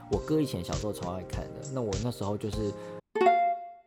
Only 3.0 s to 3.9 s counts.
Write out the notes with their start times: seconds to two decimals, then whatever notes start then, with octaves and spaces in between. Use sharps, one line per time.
3.15 A4
3.21 F#4
3.26 F5